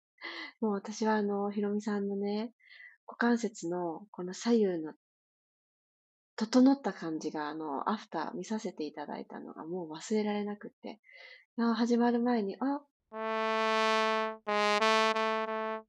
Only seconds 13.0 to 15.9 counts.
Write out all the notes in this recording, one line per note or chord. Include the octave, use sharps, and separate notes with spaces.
A3
G#3
A3
A3
A3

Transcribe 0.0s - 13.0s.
もう私はあの、ひろみさんのね、股関節のこの左右の整った感じが、あの、アフター見させていただいたのがもう忘れられなくって、始まる前に、あ、